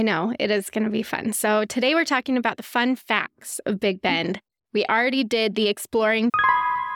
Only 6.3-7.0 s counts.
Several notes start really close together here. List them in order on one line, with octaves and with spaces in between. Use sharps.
D#6 G#6 C6 B5